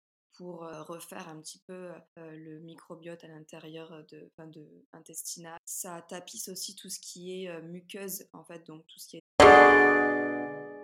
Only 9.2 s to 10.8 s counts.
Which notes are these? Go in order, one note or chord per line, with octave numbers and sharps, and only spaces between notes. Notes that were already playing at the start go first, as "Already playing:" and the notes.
B2 D3 G#4 D5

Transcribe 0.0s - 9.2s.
pour refaire un petit peu le microbiote à l'intérieur de, intestinal. Ça tapisse aussi tout ce qui est muqueuse en fait, donc tout ce qui a